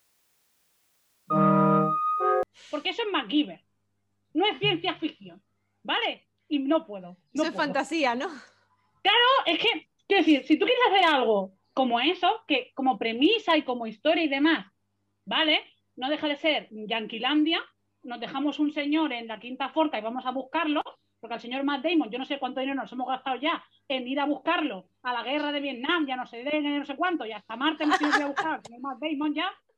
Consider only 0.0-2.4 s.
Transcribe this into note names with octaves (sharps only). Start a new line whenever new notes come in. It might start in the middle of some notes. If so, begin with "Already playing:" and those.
D#3 G3 D#6
F#4 G#4 C5